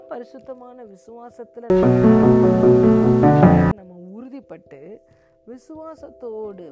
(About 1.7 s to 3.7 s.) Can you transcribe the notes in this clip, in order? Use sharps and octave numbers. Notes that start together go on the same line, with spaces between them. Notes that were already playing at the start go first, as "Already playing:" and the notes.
Already playing: F#3
B2
A3
B2
F#3
B2
A3
B2
D3
F2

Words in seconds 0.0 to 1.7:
பரிசுத்தமான விசுவாசத்தில்